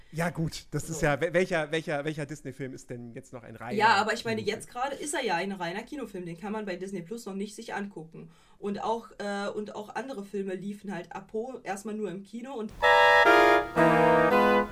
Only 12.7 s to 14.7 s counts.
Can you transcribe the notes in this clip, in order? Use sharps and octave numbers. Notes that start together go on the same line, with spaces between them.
B4 D5 E5 G#5 A#5
E4 F4 G#4 A#4 D5 F5
E3 A#3 D#4
G#3 B3 F4 B4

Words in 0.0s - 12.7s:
Ja, gut, das so. ist ja. Welcher, welcher, welcher Disney-Film ist denn jetzt noch ein reiner? Ja, aber ich meine, jetzt gerade ist er ja ein reiner Kinofilm. Den kann man bei Disney Plus noch nicht sich angucken. Und auch, äh, und auch andere Filme liefen halt Apo erstmal nur im Kino und